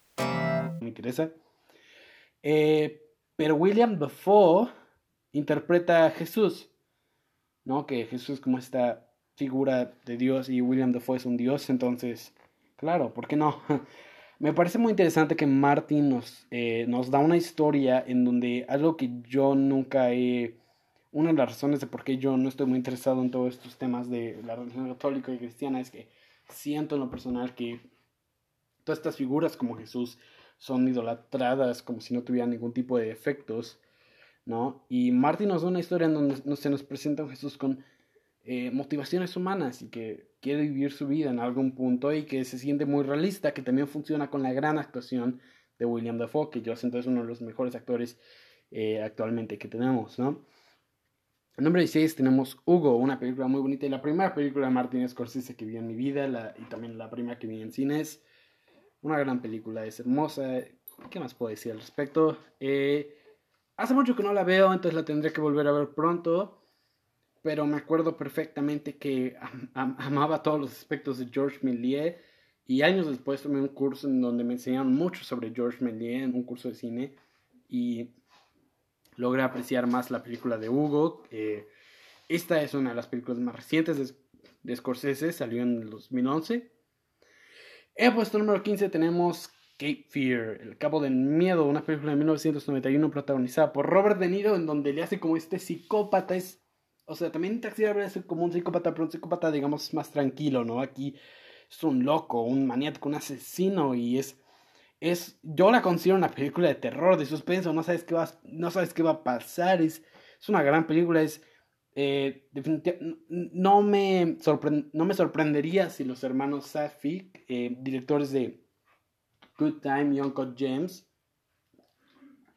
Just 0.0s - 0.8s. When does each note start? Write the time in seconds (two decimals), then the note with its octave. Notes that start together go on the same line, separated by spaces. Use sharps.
0.18 F2 C3 G3 A#3 C4 C#4 C5 E5
0.31 E3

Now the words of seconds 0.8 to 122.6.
me interesa. pero William Dafoe interpreta a Jesús, ¿no? Que Jesús como esta figura de Dios y William Dafoe es un Dios, entonces, claro, ¿por qué no? Me parece muy interesante que Martin nos, eh, nos da una historia en donde algo que yo nunca he... Una de las razones de por qué yo no estoy muy interesado en todos estos temas de la religión católica y cristiana es que siento en lo personal que todas estas figuras como Jesús son idolatradas como si no tuvieran ningún tipo de efectos, ¿no? Y Martin nos da una historia en donde se nos presenta un Jesús con eh, motivaciones humanas y que quiere vivir su vida en algún punto y que se siente muy realista, que también funciona con la gran actuación de William Dafoe, que yo siento es uno de los mejores actores eh, actualmente que tenemos, ¿no? En número 16 tenemos Hugo, una película muy bonita y la primera película de Martin Scorsese que vi en mi vida y también la primera que vi en cines. Una gran película, es hermosa. ¿Qué más puedo decir al respecto? Eh, hace mucho que no la veo, entonces la tendré que volver a ver pronto pero me acuerdo perfectamente que amaba todos los aspectos de Georges Méliès y años después tomé un curso en donde me enseñaron mucho sobre Georges Méliès, en un curso de cine, y logré apreciar más la película de Hugo. esta es una de las películas más recientes de, de Scorsese, salió en el 2011. En puesto número 15 tenemos Cape Fear, El Cabo del Miedo, una película de 1991 protagonizada por Robert De Niro, en donde le hace como este psicópata, es o sea, también Taxi Driver es como un psicópata, pero un psicópata, digamos, más tranquilo, ¿no? Aquí es un loco, un maniático, un asesino y es... es yo la considero una película de terror, de suspenso, no sabes qué va, no sabes qué va a pasar, es, es una gran película, es... Eh, no me, no me sorprendería si los hermanos Safik, eh, directores de Good Time Young Uncut James,